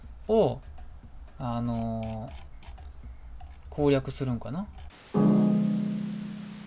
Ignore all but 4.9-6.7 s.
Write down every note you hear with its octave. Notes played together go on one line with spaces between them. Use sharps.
D3 F3 F#3 G#3 B3 G#4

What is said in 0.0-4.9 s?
を、あのー、攻略するんかな？